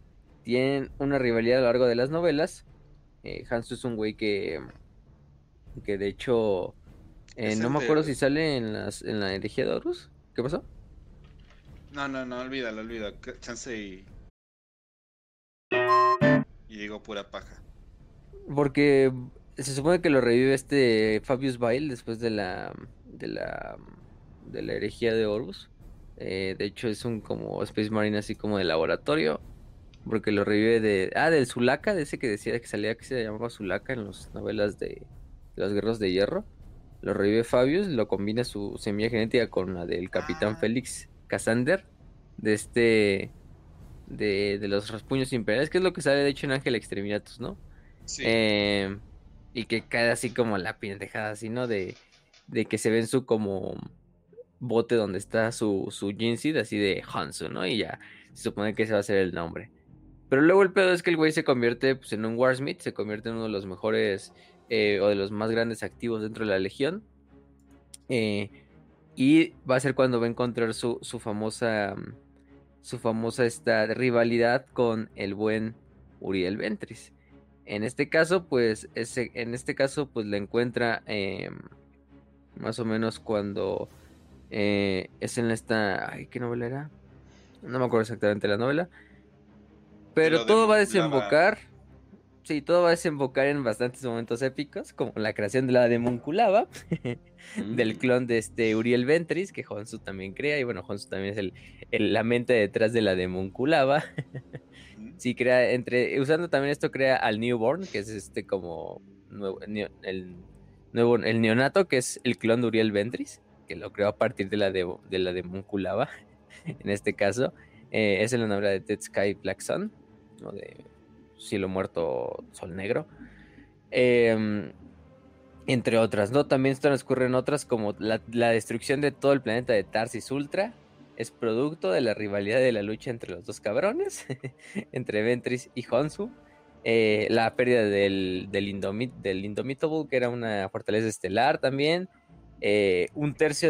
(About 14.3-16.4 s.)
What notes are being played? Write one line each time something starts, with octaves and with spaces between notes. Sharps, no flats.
F#4 D#5
C6
D3 A3 C4 D5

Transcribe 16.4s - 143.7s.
y digo pura paja. Porque se supone que lo revive este Fabius Bail después de la de la de la herejía de Horus. Eh, de hecho es un como Space Marine así como de laboratorio. Porque lo revive de... Ah, del Zulaka, de ese que decía que salía que se llamaba Zulaka en las novelas de, de los guerreros de hierro. Lo revive Fabius, lo combina su semilla genética con la del capitán ah. Félix Cassander, de este. De, de los raspuños imperiales, que es lo que sale de hecho en Ángel Exterminatus, ¿no? Sí. Eh, y que cae así como la pendejada, así, ¿no? De, de que se ve en su como bote donde está su, su Jinsid, así de Hansu, ¿no? Y ya se supone que ese va a ser el nombre. Pero luego el pedo es que el güey se convierte pues, en un Warsmith, se convierte en uno de los mejores eh, o de los más grandes activos dentro de la Legión. Eh, y va a ser cuando va a encontrar su, famosa. Su famosa esta rivalidad con el buen Uriel Ventris. En este caso, pues, ese, en este caso, pues la encuentra em, más o menos cuando eh, es en esta. Ay, ¿qué novela era? No me acuerdo exactamente la novela. Pero todo va a desembocar. Sí, todo va a desembocar en bastantes momentos épicos, como la creación de la Demonculaba, del mm. clon de este Uriel Ventris, que Honsu también crea, y bueno, Honsu también es el, la mente detrás de la Demonculaba. sí, crea, entre, usando también esto, crea al Newborn, que es este como nuevo, el, nuevo, el neonato, que es el clon de Uriel Ventris que lo creó a partir de la de, de la de Monculava, en este caso. Eh, es en la novela de Dead Sky Black Sun, o de Cielo Muerto Sol Negro. Em, entre otras, ¿no? También transcurren otras como la, destrucción de todo el planeta de Tarsis Ultra. Es producto de la rivalidad de la lucha entre los dos cabrones, entre Ventris y Honsu. Eh, la pérdida del Indomitable, que era una fortaleza estelar también. Eh, un tercio